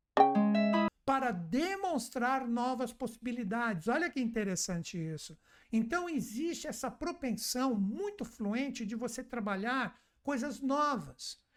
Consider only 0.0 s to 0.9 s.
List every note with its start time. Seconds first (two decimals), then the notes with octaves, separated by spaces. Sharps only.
0.17 C#3 G5
0.35 G#3
0.54 E5
0.73 E4 B5 D#6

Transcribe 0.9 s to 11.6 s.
para demonstrar novas possibilidades. Olha que interessante isso. Então, existe essa propensão muito fluente de você trabalhar coisas novas,